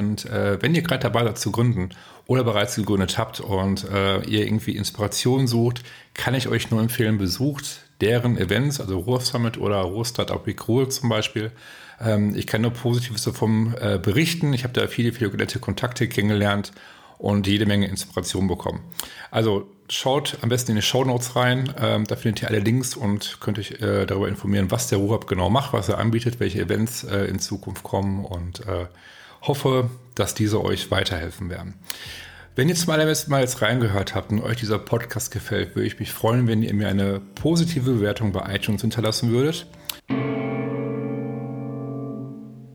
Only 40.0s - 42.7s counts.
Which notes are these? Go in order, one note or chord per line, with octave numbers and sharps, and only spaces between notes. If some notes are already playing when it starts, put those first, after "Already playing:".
C3 A3 A#3 C#4